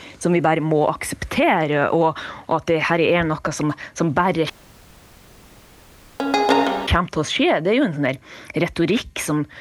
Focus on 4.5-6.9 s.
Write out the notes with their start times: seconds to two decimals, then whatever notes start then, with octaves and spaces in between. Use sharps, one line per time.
6.20 C#4
6.34 G#4
6.49 C#3 D4 A#5
6.67 G3